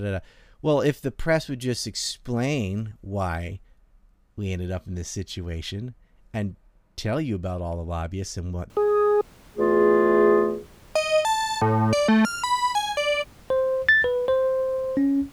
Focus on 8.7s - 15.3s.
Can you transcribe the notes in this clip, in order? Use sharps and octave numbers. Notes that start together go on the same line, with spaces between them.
G#4
E2 A3 F4 G#4
D#5
A5
A2
D5
A3
F6
B5
G#5
D5
C5
A6
B4
C5
C#4